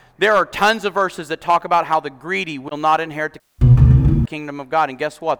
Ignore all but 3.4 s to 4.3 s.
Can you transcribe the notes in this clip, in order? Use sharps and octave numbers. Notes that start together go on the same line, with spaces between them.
B2 B3
D2 B2
C2
A#2 E4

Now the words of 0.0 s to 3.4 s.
There are tons of verses that talk about how the greedy will not inherit the